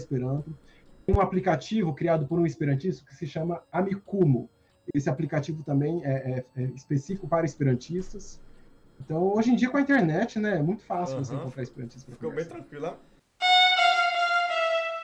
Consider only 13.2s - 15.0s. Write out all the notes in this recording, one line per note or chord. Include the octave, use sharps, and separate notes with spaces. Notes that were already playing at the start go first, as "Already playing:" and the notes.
F#5
F5
F5
E5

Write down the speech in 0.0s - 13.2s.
Esperanto. Tem um aplicativo criado por um esperantista que se chama Amikumo. Esse aplicativo também é, é, é específico para esperantistas. Então, hoje em dia, com a internet, né, é muito fácil uhum. você encontrar esperantistas. Ficou bem tranquilo.